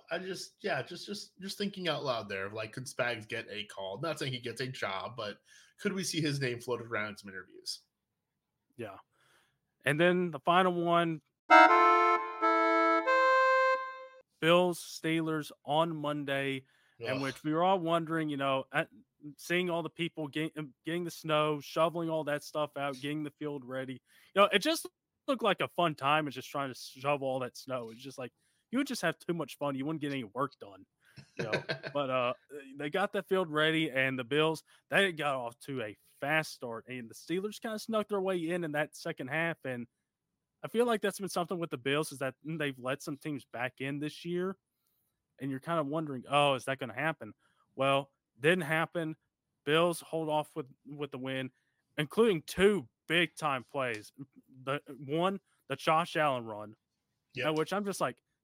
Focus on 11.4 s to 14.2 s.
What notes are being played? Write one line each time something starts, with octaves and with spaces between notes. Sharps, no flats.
D#4 E4 F5 F#5 E6
F4 A4
E4 A4
C5